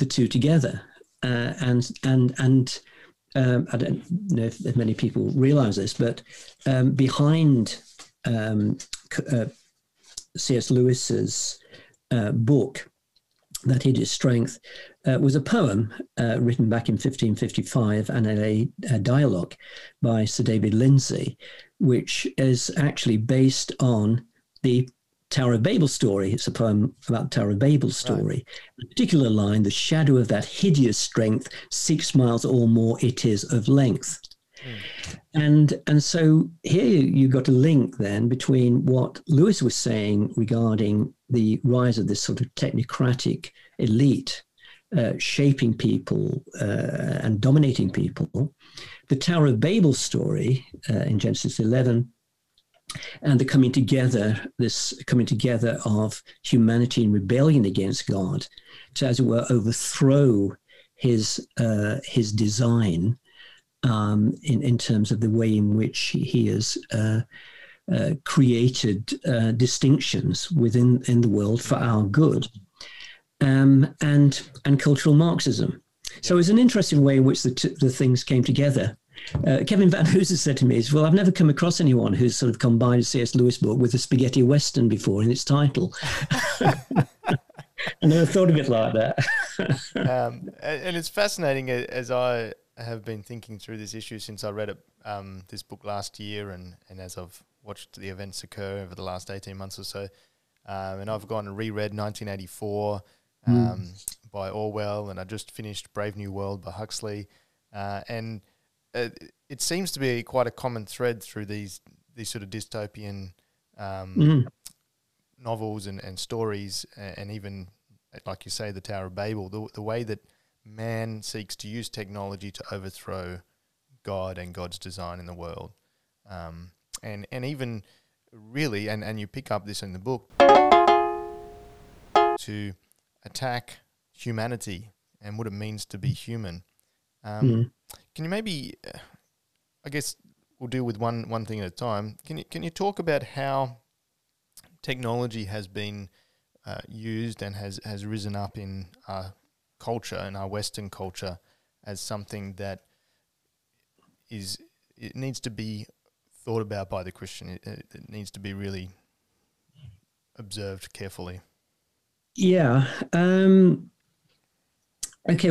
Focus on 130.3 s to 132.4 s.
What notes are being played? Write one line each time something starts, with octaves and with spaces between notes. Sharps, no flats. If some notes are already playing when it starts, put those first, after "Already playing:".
C#4 F4
G#4
D4 F#4
F4 G#4
F4 G#4
F4 G#4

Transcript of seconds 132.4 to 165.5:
to attack humanity and what it means to be human. Um, mm. Can you maybe, uh, I guess, we'll deal with one one thing at a time. Can you can you talk about how technology has been uh, used and has has risen up in our culture and our Western culture as something that is it needs to be thought about by the Christian. It, it needs to be really observed carefully. Yeah. Um, okay.